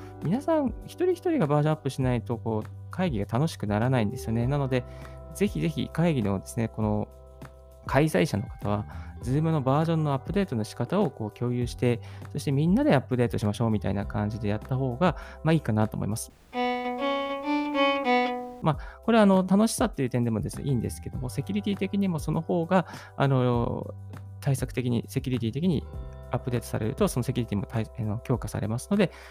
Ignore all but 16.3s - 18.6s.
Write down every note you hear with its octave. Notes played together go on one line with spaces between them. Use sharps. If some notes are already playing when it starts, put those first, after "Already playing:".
B3
C#4
D4
C#4
B3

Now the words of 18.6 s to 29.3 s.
まあ、これはあの楽しさっていう点でもですね、いいんですけども、セキュリティ的にもその方が、あの、対策的に、セキュリティ的にアップデートされると、そのセキュリティも対の強化されますので、